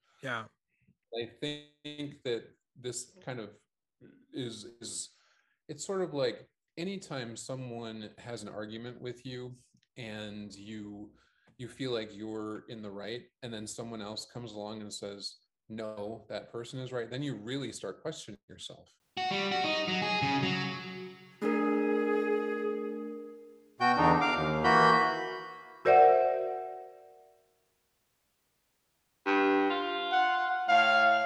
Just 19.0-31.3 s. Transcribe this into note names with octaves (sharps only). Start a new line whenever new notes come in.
F#4
G3
F#4
D#4
F#3
G#4
C#3
F#3
A3 D4 G#4 A#4
B2 F#4 G5 G6
E2 D3 D4 D#4
F5 D6
D#2
E3 A#3 F#4 B5 G6
F#4 A#4 C5 D5 E5 F#5
G2
F4
F#5
A2 F5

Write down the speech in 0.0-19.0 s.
Yeah, I think that this kind of is is it's sort of like anytime someone has an argument with you and you you feel like you're in the right and then someone else comes along and says no that person is right then you really start questioning yourself.